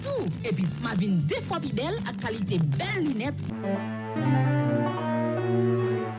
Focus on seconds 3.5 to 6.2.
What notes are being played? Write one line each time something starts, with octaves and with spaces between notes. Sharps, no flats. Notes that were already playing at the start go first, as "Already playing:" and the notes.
Already playing: A2
G3
A3
C3 D#4
D4
C4
D4
A#2
F#4
D#4
F#4
A2 F#4